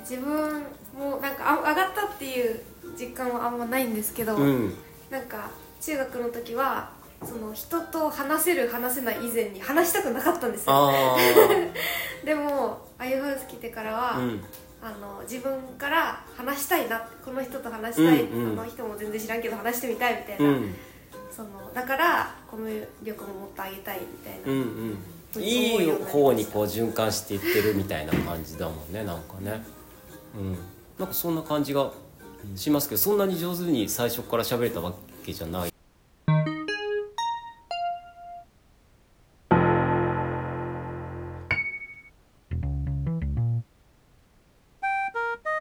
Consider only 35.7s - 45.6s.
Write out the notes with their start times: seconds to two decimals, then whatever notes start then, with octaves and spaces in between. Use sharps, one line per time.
36.28 D#3
36.46 D#4
36.68 G#4
37.18 A#5
37.71 F5
39.51 F1 F2 F3
41.51 C#7
42.51 E1
42.63 C#2
42.87 C#2
43.06 E3
43.21 C#2
43.37 A#2
44.83 G5
45.15 A#4
45.46 D#5